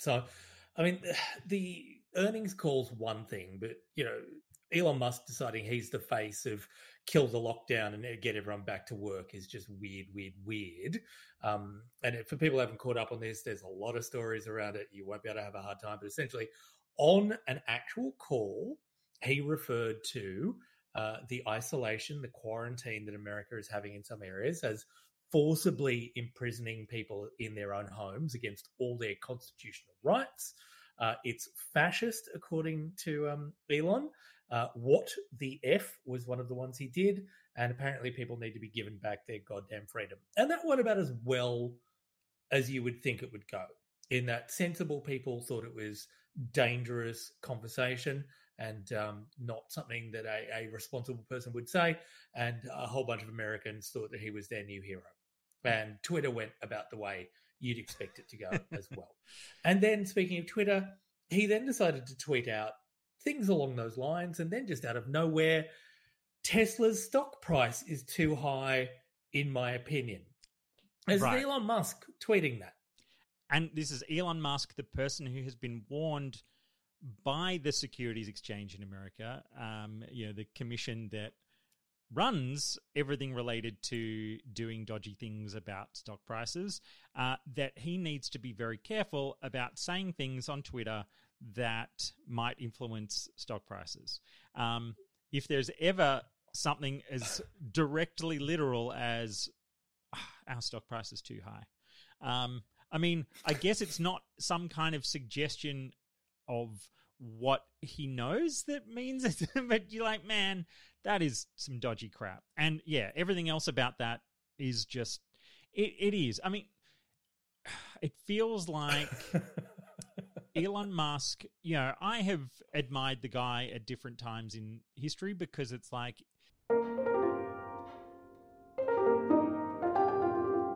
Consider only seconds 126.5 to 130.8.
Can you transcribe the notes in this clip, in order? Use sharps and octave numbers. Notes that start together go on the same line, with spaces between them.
A#3 A#4
C5
A#4
G4
F4
C5
A#4
G4
A#3 A#4
D#4 D#5
F4 F5
G4 G5
G4 G5
F4 F5
F4
G4
F4